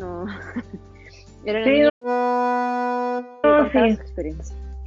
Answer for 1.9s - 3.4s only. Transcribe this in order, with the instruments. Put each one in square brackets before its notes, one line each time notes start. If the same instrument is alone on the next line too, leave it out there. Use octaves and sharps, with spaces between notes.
[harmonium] B3 B4